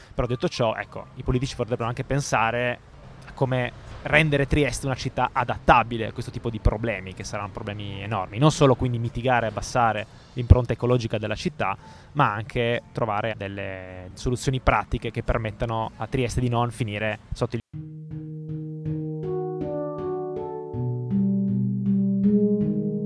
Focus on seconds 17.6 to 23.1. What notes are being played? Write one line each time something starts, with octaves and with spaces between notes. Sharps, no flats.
D#3
D#3
D#3
D#3
F#4
D4
F#4
A4
B2
G3
B2
G3
G#3
D#3